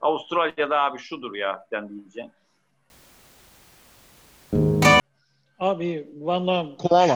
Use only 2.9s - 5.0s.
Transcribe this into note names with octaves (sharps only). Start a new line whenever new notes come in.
D#2 G#2
B3 D5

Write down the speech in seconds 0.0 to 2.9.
Avustralya'da abi şudur ya den diyeceğim.